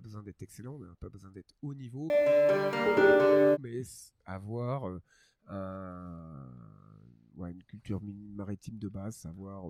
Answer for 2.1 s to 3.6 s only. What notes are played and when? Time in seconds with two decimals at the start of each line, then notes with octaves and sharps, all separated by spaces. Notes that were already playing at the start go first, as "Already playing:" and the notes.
Already playing: D4
2.26 D3
2.49 G3
2.73 A#3
2.86 G#4
2.97 D4 G4
3.20 D3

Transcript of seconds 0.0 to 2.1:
besoin d'être excellent, on n'a pas besoin d'être haut niveau,